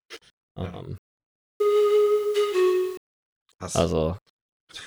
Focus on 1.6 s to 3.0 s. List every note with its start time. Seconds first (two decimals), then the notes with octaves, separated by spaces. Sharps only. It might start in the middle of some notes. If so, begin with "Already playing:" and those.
Already playing: G#4
2.35 G#4
2.53 F#4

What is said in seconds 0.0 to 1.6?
Ja. Ähm,